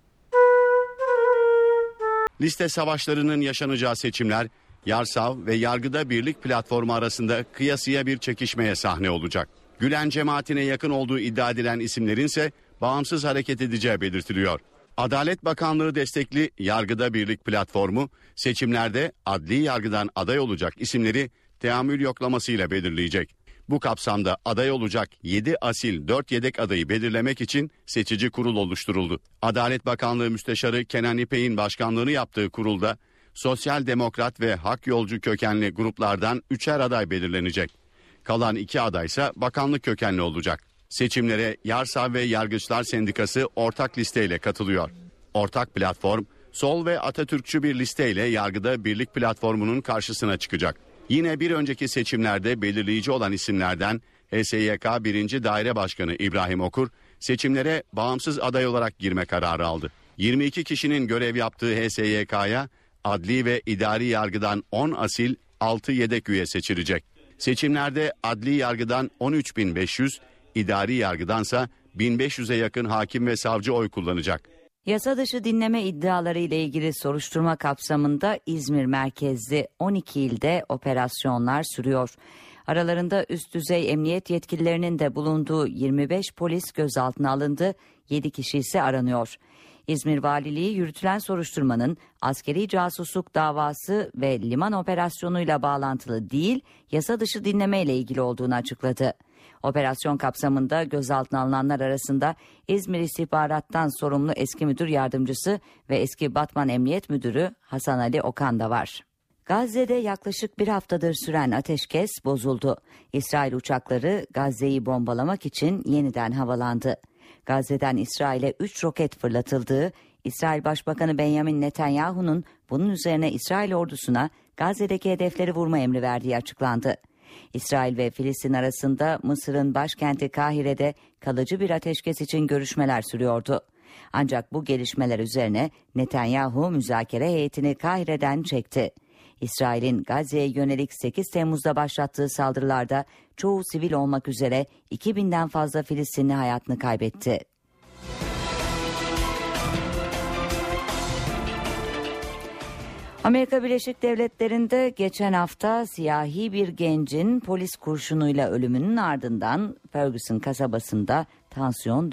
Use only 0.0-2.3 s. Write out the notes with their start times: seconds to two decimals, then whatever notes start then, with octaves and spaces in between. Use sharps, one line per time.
0.33 B4
0.99 C5
1.07 B4
1.16 A#4
1.24 B4
1.33 A#4
2.00 A4